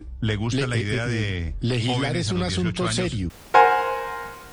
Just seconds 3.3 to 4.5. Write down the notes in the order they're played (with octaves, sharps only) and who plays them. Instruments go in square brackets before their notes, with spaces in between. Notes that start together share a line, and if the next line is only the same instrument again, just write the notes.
[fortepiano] A#4 C5 F#5 G#5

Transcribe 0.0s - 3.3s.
le gusta Le- la idea de legislar jóvenes es a un los 18 asunto serio.